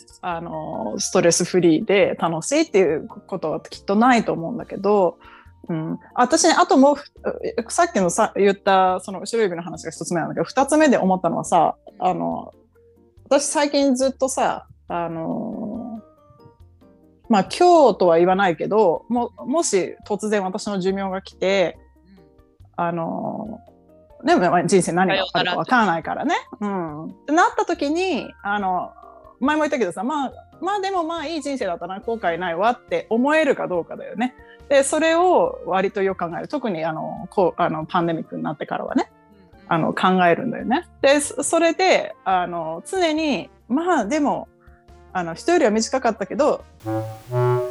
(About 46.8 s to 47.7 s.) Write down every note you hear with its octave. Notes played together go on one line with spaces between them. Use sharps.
A2
B2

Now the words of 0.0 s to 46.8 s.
あのストレスフリーで楽しいっていうことはきっとないと思うんだけど、うん、私ねあともうふさっきのさ言ったその後ろ指の話が一つ目なんだけど二つ目で思ったのはさあの私最近ずっとさあのまあ今日とは言わないけどももし突然私の寿命が来てあのね、まあ人生何があるかわからないからね。うん。なった時に、あの、前も言ったけどさ、まあ、まあでもまあいい人生だったな、後悔ないわって思えるかどうかだよね。で、それを割とよく考える。特にあの、こう、あの、パンデミックになってからはね、あの、考えるんだよね。で、そそれで、あの、常に、まあでも、あの、人よりは短かったけど、